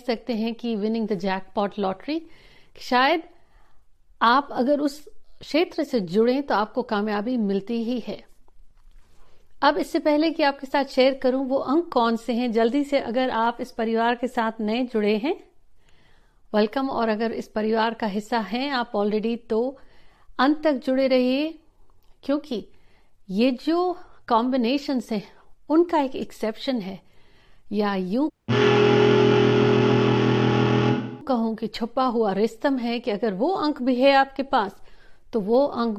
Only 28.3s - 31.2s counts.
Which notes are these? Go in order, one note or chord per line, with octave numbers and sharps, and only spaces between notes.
B2 G#3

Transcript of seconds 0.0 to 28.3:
सकते हैं कि विनिंग द जैकपॉट लॉटरी शायद आप अगर उस क्षेत्र से जुड़े तो आपको कामयाबी मिलती ही है। अब इससे पहले कि आपके साथ शेयर करूँ, वो अंक कौन से हैं? जल्दी से अगर आप इस परिवार के साथ नए जुड़े हैं वेलकम। और अगर इस परिवार का हिस्सा हैं आप ऑलरेडी तो अंत तक जुड़े रहिए, क्योंकि ये जो कॉम्बिनेशन हैं, उनका एक एक्सेप्शन है। या यूँ